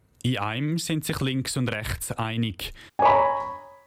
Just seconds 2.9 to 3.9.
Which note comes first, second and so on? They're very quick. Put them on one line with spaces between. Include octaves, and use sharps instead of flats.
G#5 C#5 B5 A#5